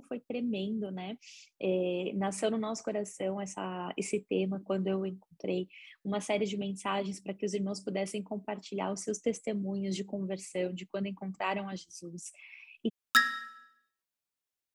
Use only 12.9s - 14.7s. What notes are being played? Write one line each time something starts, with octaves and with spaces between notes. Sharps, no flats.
E6 G#6 A#6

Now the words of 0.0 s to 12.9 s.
foi tremendo, né? É, nasceu no nosso coração essa, esse tema quando eu encontrei uma série de mensagens para que os irmãos pudessem compartilhar os seus testemunhos de conversão, de quando encontraram a Jesus. e